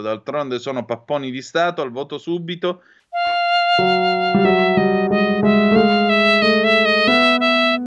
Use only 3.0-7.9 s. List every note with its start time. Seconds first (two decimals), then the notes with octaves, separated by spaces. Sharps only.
3.13 F5
3.79 F#3
4.34 G3
4.45 F#3 E5
4.77 G3 D#5
5.10 G#3 D#5
5.43 G#3 E5
5.71 A3
5.76 G#3 F5
6.09 E5
6.42 A3 D#5
6.64 E5
6.85 D#5
7.07 B3 E5
7.40 E5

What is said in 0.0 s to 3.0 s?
d'altronde sono papponi di Stato, al voto subito